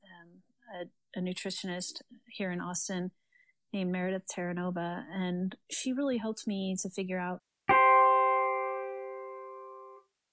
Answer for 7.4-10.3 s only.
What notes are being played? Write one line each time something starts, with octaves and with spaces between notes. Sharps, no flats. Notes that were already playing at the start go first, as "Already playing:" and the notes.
G4 C5